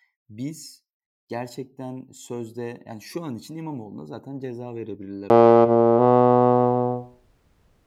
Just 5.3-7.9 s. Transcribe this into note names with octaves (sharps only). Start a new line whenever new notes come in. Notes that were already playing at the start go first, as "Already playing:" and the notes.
Already playing: A#2
A#2
B2